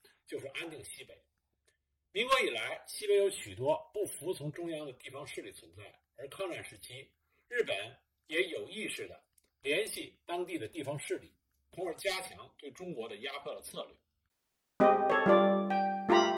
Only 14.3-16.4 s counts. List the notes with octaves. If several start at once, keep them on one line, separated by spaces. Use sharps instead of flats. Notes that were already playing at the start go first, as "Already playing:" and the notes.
G#3 C4 G4 D#5
A4 C#5
G3 F4 D5
G5
A3 F4 G4 A#5 B5